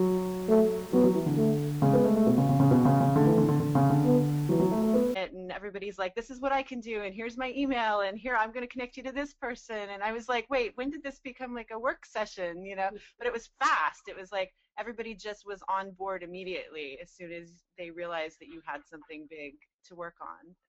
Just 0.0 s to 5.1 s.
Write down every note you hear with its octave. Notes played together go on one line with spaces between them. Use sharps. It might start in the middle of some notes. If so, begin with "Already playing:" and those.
Already playing: F#3
A3
F#3 B3
F#3
E3
D3
A3
C#3 G#3
B3
A3
A3
B2
C#3
C#3
C#3
B2
C#3
C#3
D3 A3
E3
D3
D3
D3
C#3
D3
B3
E3 F#3
F#3
A3
A3
B3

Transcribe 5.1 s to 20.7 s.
it. And everybody's like this is what i can do and here's my email and here i'm going to connect you to this person. And i was like wait when did this become like a work session? You know? Mm-hmm. But it was fast. It was like everybody just was on board immediately as soon as they realized that you had something big to work on.